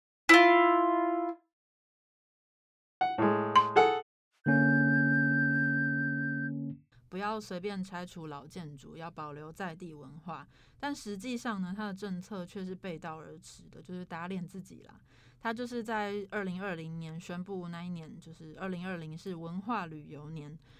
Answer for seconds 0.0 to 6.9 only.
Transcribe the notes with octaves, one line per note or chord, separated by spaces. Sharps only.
E4 F4
F#5
A2 G#3
C6
G#4 A4 F#5
D3 A#3 C#4 G6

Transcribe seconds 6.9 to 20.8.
不要随便拆除老建筑，要保留在地文化。但实际上呢，他的政策却是背道而驰的，就是打脸自己啦。他就是在二零二零年宣布那一年，就是二零二零是文化旅游年。